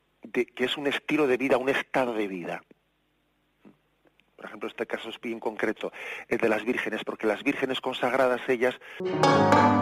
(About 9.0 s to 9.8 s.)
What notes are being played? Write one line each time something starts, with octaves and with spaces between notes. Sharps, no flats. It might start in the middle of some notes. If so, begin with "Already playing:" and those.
Already playing: F#3
D#3
C#4
G#2
B3 D4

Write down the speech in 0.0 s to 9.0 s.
de, que es un estilo de vida, un estado de vida por ejemplo, este caso es bien concreto, el de las vírgenes, porque las vírgenes consagradas, ellas